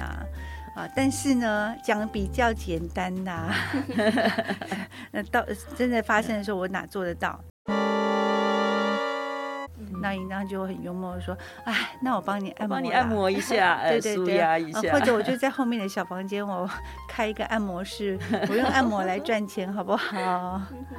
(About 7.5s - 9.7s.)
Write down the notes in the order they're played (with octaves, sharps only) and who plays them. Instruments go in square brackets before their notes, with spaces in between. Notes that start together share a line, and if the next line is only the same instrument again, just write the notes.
[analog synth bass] G#3 [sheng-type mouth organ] C#4 B5 [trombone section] G4 A4 [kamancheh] A#4 D5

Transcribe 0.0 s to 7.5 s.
啊，但是呢，讲比较简单呐、啊。那到真的发生的时候，我哪做得到？